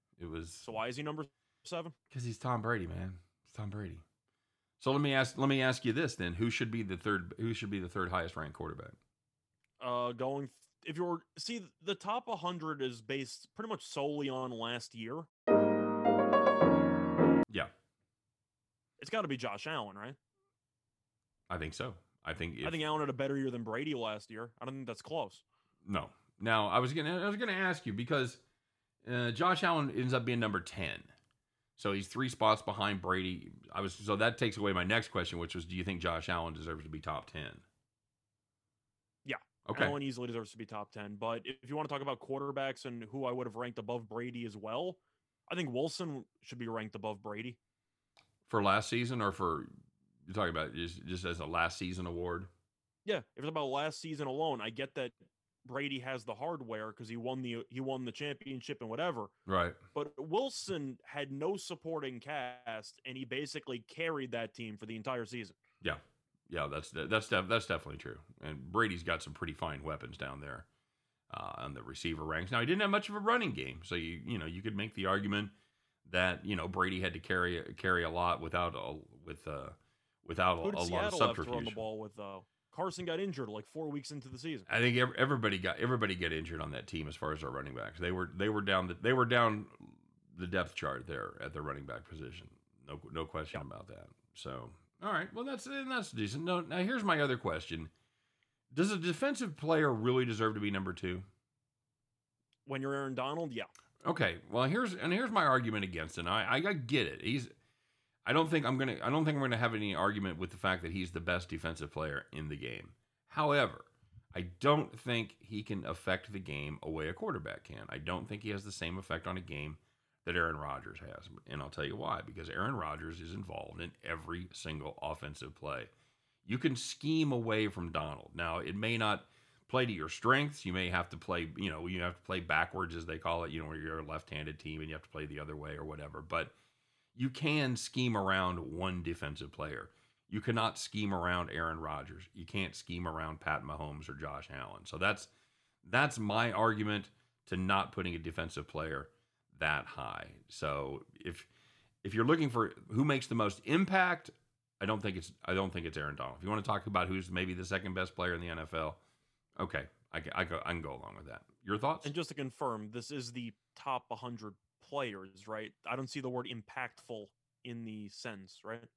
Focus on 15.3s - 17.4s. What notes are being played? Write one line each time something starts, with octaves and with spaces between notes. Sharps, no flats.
G#2 G3 A#3 D#5
G#2 G3 A#3 F5
C#5
C#5
C#5
F2 D#3 A#3 C#4 C#5
F2 D#3 A#3 C#4